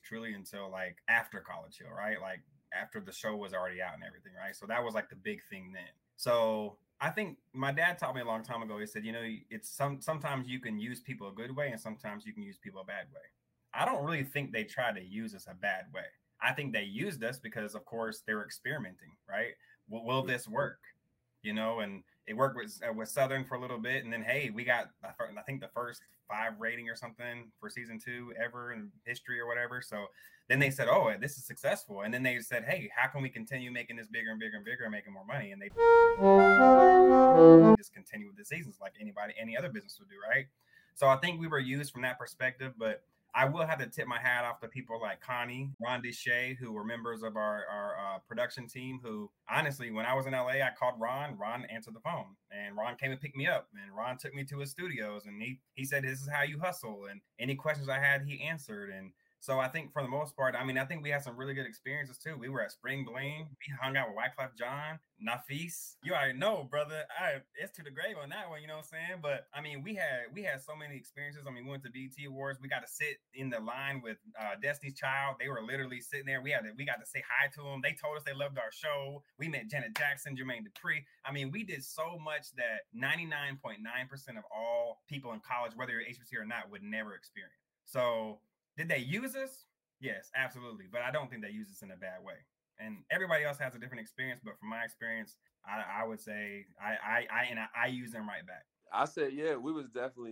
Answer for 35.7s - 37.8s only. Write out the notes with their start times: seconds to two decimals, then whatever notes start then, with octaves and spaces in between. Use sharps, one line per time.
35.78 A#4
36.19 G3
36.38 F5
36.58 C4
36.76 F#4
37.06 C4
37.30 E3
37.60 A3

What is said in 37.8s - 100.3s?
just continue with the seasons like anybody, any other business would do, right? So I think we were used from that perspective, but I will have to tip my hat off to people like Connie, Ron Deshay, who were members of our, our uh, production team. Who honestly, when I was in LA, I called Ron. Ron answered the phone, and Ron came and picked me up. And Ron took me to his studios, and he he said, "This is how you hustle." And any questions I had, he answered. And so I think for the most part, I mean, I think we had some really good experiences too. We were at Spring Bling. We hung out with Wyclef Jean, Nafis. You already know, brother. I it's to the grave on that one, you know what I'm saying? But I mean, we had we had so many experiences. I mean, we went to BT Awards. We got to sit in the line with uh, Destiny's Child. They were literally sitting there. We had to, we got to say hi to them. They told us they loved our show. We met Janet Jackson, Jermaine Dupri. I mean, we did so much that 99.9% of all people in college, whether you're HBC or not, would never experience. So did they use us? Yes, absolutely. But I don't think they use us in a bad way. And everybody else has a different experience, but from my experience, I, I would say I, I, I and I, I use them right back. I said, yeah, we was definitely